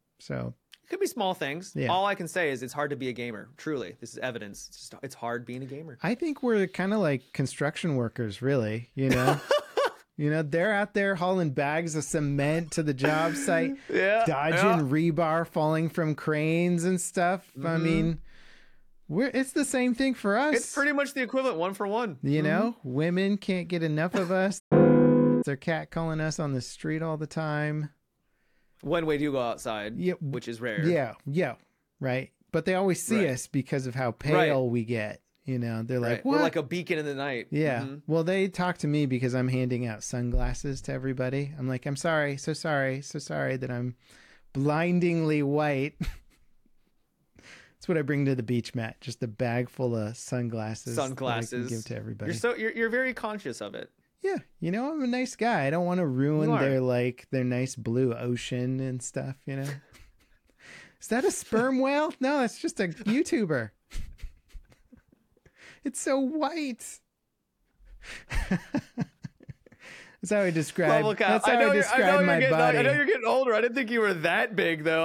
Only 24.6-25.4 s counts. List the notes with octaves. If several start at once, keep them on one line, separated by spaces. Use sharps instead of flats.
D#3 G#3 B3 F4 C5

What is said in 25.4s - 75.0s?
They're catcalling us on the street all the time. When we do go outside, Yeah, which is rare. Yeah, yeah, right. But they always see Right. us because of how pale Right. we get. You know, they're like, Right. We're like a beacon in the night. Yeah. Mhm. Well, they talk to me because I'm handing out sunglasses to everybody. I'm like, I'm sorry, so sorry, so sorry that I'm blindingly white. That's what I bring to the beach, Matt. Just a bag full of sunglasses. that I can Sunglasses. give to everybody. You're so you're you're very conscious of it. yeah, you know, I'm a nice guy. I don't want to ruin their like their nice blue ocean and stuff. You know. Is that a sperm whale? No, it's just a YouTuber. it's so white. That's how I describe. LevelCap. That's how I I, know, you're, I, describe know my getting, body. I know you're getting older. I didn't think you were that big, though.